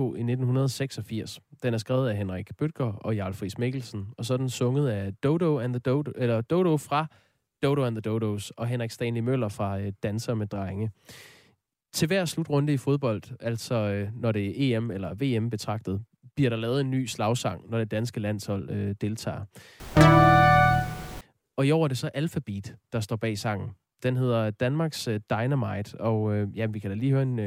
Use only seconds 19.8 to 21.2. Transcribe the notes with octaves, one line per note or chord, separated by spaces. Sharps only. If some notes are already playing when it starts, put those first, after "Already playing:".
D#1 D#3 E4 D5 F#5